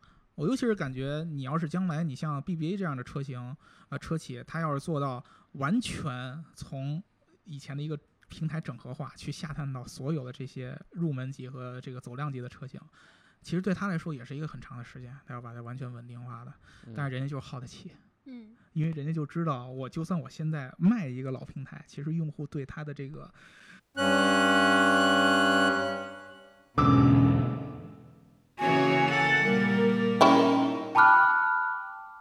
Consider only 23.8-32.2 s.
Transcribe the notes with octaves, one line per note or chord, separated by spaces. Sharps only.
G2 C#4 F#6
E2 G#2 B2 D3 C#4 D6 E6
C#3 E3 A#3 F#4 C#5 G#5
A4 F#5
A#2 G3 A#3 A#4
C#4 D#4 E4 A#4 G5
G5 A5 B5 D6 F6 F#6